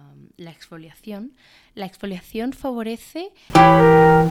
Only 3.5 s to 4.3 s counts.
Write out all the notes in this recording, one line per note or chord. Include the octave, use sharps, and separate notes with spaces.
E3 G4 C#5 B5
A#4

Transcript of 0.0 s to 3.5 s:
exfoliación, la exfoliación favorece